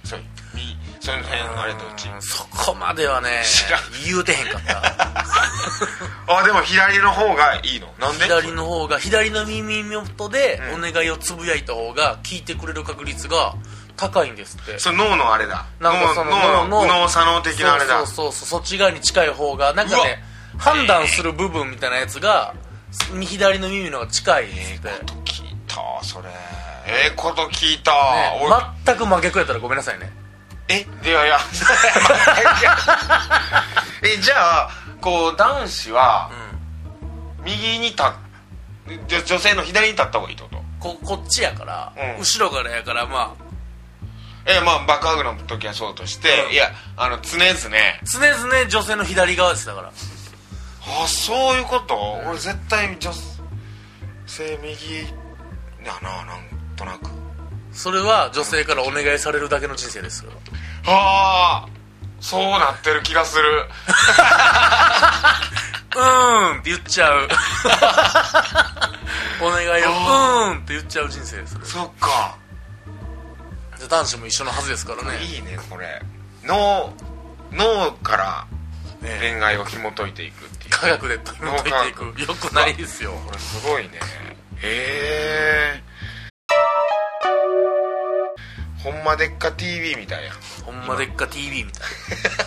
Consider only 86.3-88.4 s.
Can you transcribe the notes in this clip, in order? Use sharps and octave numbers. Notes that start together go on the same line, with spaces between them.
D5 E5 A#5 B5 D6 E6
D#5 G#5
F#4 D5 D#5